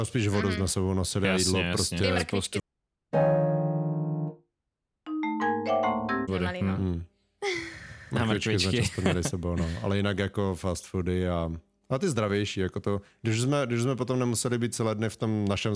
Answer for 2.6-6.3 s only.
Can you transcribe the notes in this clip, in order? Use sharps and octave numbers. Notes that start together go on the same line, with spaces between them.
D3 D#3 F3 C#5 G#5
D#4
A3
G#2 A#3 A#4 G#5 G#6
C5 C#5 E5 F#5 G5 D6
D2 A2 A3 A#3 F#5 C6
C4 G4 E6 G#6 A#6